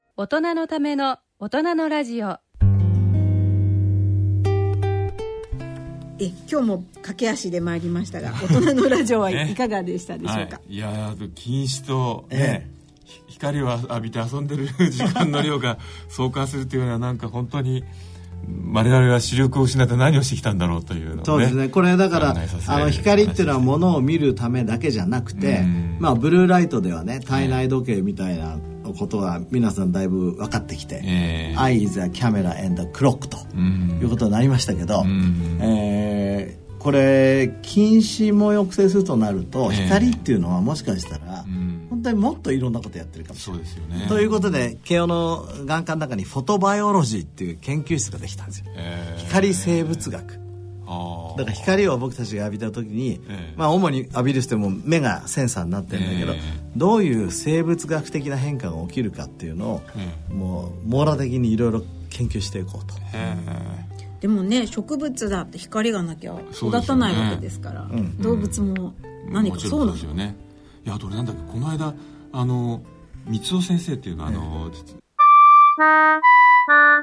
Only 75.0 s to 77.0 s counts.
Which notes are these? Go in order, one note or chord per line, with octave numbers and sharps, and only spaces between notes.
D6
D#4
B5
D4